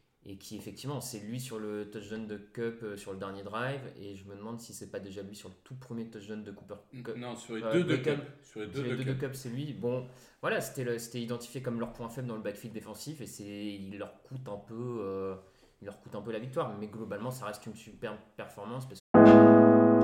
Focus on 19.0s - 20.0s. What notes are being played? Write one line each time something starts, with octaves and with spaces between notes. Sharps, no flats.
A2 G#3 B3